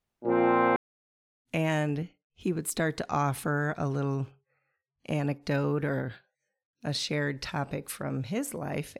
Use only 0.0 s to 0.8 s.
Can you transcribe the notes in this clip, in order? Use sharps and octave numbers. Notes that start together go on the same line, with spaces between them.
A#2 F3 C4